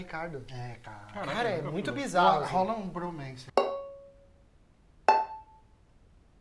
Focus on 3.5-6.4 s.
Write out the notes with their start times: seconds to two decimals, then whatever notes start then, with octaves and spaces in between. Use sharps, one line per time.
3.57 C#5
5.08 A5